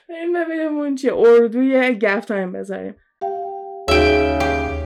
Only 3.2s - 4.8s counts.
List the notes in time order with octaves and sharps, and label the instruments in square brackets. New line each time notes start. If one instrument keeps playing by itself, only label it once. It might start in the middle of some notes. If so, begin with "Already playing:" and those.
[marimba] G4 F5 G5
[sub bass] D#2 [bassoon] C#3 [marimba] D#4 F#4 G#4 [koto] E5 G5
[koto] G4